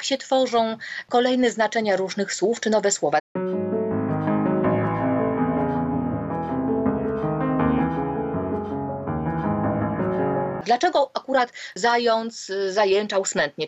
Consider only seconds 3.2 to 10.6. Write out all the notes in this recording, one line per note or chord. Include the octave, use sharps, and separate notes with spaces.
F#3
G#2
A3
G#1
D#3
G#2
F#3
A1
E3
C3
A3
E2
C#3
E2
E1
E1
E3
C3
A3
C#2
A3
D#3
C4
D#2
E3
C#3
A3
F#2
G#3
C#3
C#4
D#2
E3
G#2
A1
A1
F#3
C#3
C#4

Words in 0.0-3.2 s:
się tworzą kolejne znaczenia, znaczenia różnych słów czy nowe słowa.